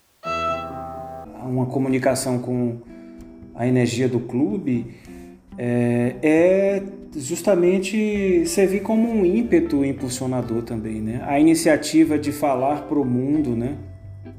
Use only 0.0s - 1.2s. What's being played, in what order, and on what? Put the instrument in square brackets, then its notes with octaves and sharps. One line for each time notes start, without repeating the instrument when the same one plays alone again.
[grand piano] E2 [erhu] E5
[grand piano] C3
C3
C3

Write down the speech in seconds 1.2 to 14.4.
a, uma comunicação com a energia do clube, é, é, justamente servir como um ímpeto impulsionador também, né? A iniciativa de falar para o mundo, né?